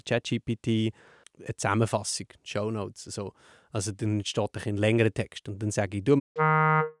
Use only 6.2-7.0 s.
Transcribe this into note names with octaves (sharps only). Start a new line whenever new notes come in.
D#3